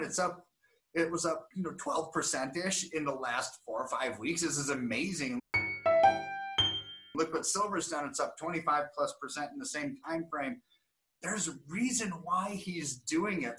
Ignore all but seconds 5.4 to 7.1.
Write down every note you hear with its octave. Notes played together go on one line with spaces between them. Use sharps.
C#7
E5
G5
G7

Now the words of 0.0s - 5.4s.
It's up. It was up, you know, 12% ish in the last four or five weeks. This is amazing.